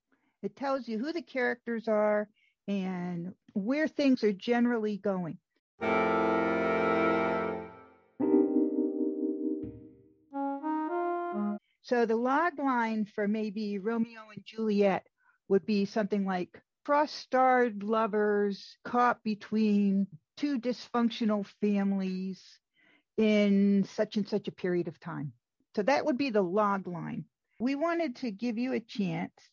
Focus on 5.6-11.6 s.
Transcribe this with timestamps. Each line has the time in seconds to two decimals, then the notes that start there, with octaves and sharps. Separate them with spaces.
5.81 F2 A2 E4 G4 A4 A#4
8.20 B3 C4 D4 D#4 G4 A#4
10.34 C#4
10.61 D#4
10.89 F4
11.34 G#3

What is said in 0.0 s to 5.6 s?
It tells you who the characters are and where things are generally going.